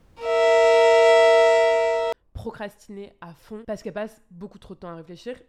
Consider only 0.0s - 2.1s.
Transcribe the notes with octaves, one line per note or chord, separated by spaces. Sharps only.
A#4 E5